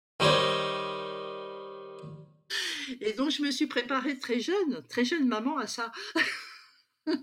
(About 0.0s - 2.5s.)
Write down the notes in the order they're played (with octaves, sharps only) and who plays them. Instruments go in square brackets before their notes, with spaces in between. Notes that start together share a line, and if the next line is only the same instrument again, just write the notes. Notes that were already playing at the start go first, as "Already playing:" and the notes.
[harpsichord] D#3 G3 D#4 C5 C#5